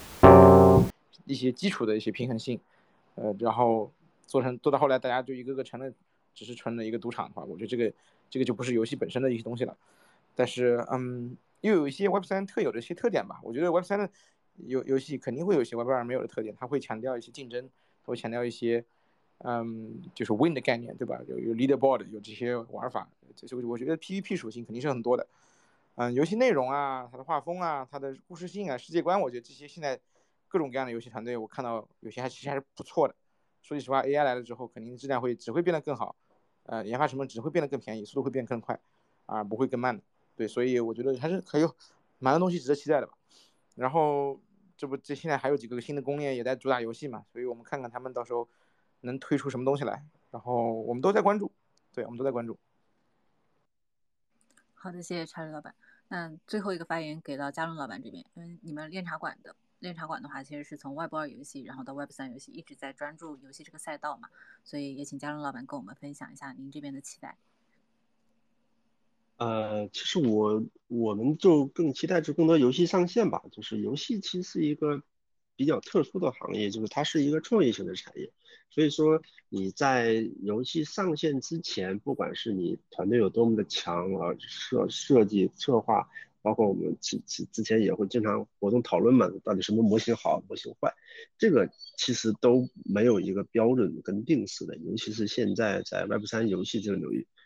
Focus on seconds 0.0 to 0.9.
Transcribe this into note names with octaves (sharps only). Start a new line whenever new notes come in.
F#2 C3 D5